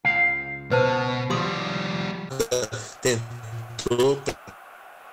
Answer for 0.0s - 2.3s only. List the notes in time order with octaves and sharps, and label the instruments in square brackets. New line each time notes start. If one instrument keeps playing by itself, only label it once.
[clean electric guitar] C#2 F5
[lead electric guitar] B2 [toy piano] B4 C5 A5
[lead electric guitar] F3 G3 [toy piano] G4 C6 D#6